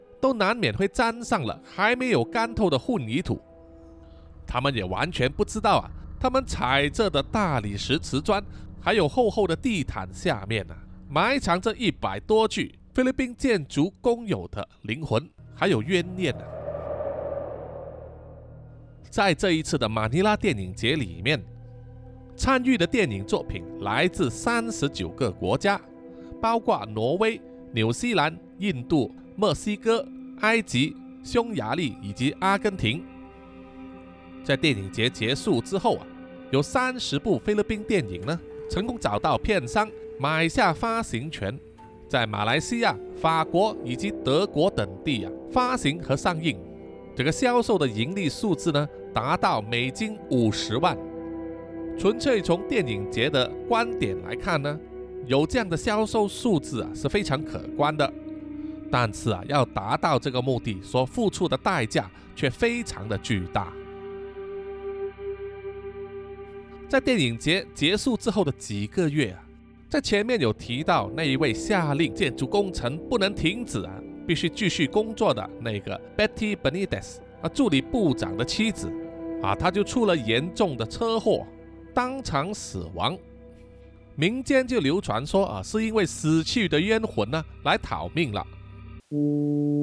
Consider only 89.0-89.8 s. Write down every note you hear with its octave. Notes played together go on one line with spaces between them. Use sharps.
D3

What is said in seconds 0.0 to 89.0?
都难免会沾上了还没有干透的混凝土。他们也完全不知道啊，他们踩着的大理石瓷砖，还有厚厚的地毯下面呢，埋藏着一百多具菲律宾建筑工友的灵魂。还有冤念呢。在这一次的马尼拉电影节里面，参与的电影作品来自三十九个国家，包括挪威、纽西兰、印度、墨西哥、埃及、匈牙利以及阿根廷。在电影节结束之后啊，有三十部菲律宾电影呢，成功找到片商买下发行权。在马来西亚、法国以及德国等地啊发行和上映，这个销售的盈利数字呢达到美金五十万。纯粹从电影节的观点来看呢，有这样的销售数字啊是非常可观的。但是啊，要达到这个目的所付出的代价却非常的巨大。在电影节结束之后的几个月啊。在前面有提到那一位下令建筑工程不能停止啊，必须继续工作的那个 Betty Benitez 啊，助理部长的妻子 啊，他就出了严重的车祸，当场死亡。民间就流传说啊，是因为死去的冤魂呢来讨命了。